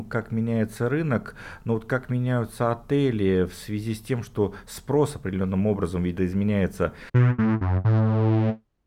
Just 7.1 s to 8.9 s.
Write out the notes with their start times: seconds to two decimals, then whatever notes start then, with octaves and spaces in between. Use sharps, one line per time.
7.14 B2
7.38 A2
7.61 F#2
7.85 A2